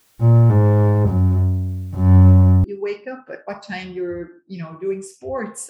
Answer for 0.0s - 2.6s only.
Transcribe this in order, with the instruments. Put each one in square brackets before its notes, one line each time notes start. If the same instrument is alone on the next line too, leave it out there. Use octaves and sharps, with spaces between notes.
[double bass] A#2
G#2
F#2
F#2